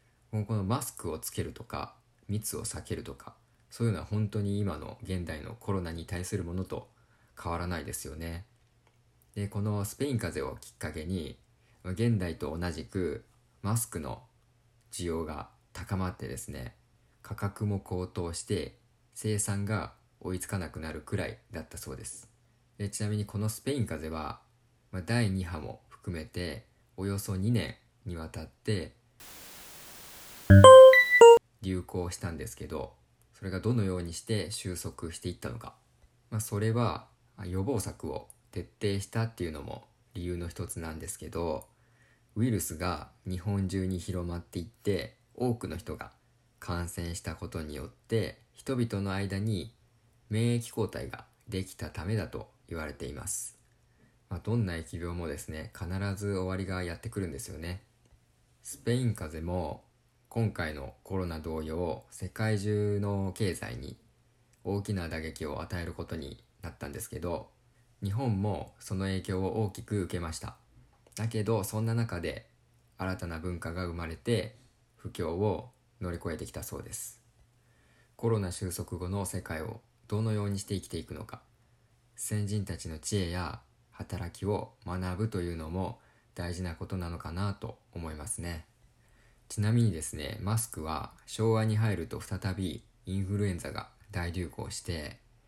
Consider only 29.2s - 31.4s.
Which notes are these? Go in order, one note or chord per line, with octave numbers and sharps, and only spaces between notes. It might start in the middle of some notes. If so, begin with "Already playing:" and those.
G2
C5
B6
A#4